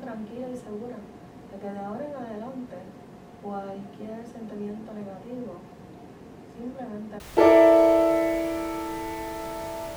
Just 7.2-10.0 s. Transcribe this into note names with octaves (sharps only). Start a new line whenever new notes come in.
E4 A4 A#4 D5 E5